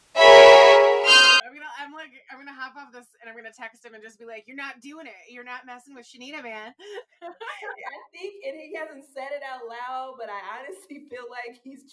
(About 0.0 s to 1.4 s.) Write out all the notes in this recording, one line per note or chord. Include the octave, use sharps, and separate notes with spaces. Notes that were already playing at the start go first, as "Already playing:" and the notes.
F#4 G#4 A#4 C#5 E5 B5
C6 D#6 F6 G6